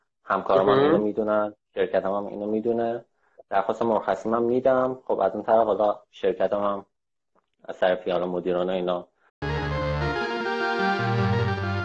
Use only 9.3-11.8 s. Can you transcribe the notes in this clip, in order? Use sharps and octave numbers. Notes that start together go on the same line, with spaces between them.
D2 G#4
A#4
G#4
D2
C5
D2
F4 A#4
G#4
A#3
F4
A#3
G4
F4
G3
A#2
G2
A#4
G2
G4
G2
F4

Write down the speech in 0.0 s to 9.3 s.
همکارام هم. اینو می‌دونن شرکتم هم اینو می‌دونه درخواست مرخصی من میدم خب از اون طرف حالا شرکتم هم از طرفی حالا مدیران اینا